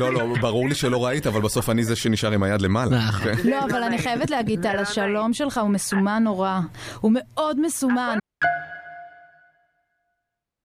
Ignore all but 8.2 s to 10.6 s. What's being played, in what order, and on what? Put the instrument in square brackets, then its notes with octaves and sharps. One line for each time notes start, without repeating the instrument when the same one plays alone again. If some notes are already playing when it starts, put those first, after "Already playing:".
[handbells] F5 F#6 G#6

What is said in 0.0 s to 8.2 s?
לא, לא, ברור לי שלא ראית, אבל בסוף אני זה שנשאר עם היד למעלה. נכון. כן. לא, אבל אני חייבת להגיד, לא השלום שלך הוא מסומן נורא. הוא מאוד מסומן.